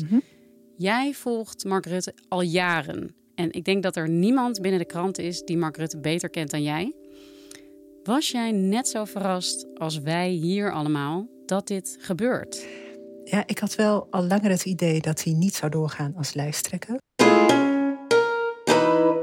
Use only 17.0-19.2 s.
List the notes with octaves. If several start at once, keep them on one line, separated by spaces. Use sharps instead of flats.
G#3 A3 E4 F4 G#4 A4
C#4
A#4
E3 D#4 E4 B4